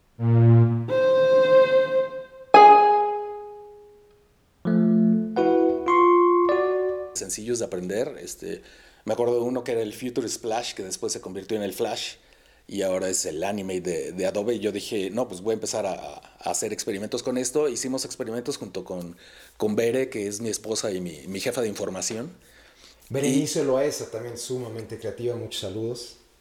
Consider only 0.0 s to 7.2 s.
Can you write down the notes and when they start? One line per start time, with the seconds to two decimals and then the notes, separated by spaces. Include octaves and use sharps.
0.18 A#2
0.90 C5
2.54 G#4 G#5
4.65 F3 A3
5.36 E4 F#4 B4 F#5
5.86 F4 C6 C#6
6.49 F#4 D5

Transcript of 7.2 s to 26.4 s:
sencillos de aprender. Este, me acuerdo de uno que era el Future Splash, que después se convirtió en el Flash, y ahora es el anime de, de Adobe. Y yo dije, no, pues voy a empezar a, a hacer experimentos con esto. Hicimos experimentos junto con, con Bere, que es mi esposa y mi, mi jefa de información. Berenice Loaesa, también sumamente creativa, muchos saludos.